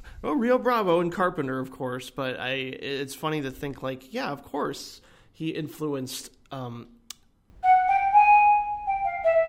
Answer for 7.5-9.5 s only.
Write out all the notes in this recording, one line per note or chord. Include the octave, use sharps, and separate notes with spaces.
F#5
G5
G#5
G5
F5
E5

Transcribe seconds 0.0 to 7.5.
oh Rio Bravo and Carpenter of course, but I it's funny to think like yeah of course he influenced um,